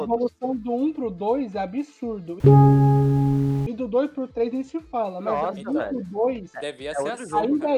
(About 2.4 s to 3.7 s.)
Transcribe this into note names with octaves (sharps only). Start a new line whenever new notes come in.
C#3 G#4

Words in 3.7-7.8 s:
E do 2 pro 3 nem se fala. Mas Nossa, do 1 pro velho. 2 Devia é ser assim. jogo, ainda cara.